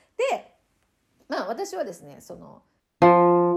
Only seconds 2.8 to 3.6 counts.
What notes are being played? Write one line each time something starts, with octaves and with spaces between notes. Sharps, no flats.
F3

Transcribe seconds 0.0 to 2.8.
で、まあ私はですね、その、